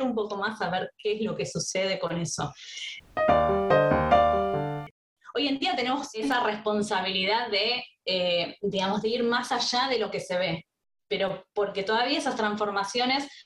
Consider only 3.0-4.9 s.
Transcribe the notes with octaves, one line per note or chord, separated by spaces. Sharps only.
D#5
D#2 D5 F5
G3
D3 C5 D#5
D#2
D#2 D5 F5
G3
D3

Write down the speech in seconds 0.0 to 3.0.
un poco más, a ver qué es lo que sucede con eso.